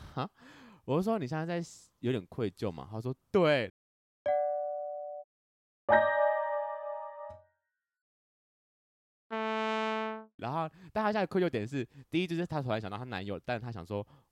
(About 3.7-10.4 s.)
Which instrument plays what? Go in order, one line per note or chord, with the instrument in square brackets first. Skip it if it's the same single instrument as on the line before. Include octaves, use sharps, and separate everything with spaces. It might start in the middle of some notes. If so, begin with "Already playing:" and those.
[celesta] D5 F#5
[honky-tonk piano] D5 D#5 G#5 A#5 G6 A#6
[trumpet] A3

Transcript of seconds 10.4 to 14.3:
然后但他现在愧疚点是，第一就是他突然想到他男友，但是他想说。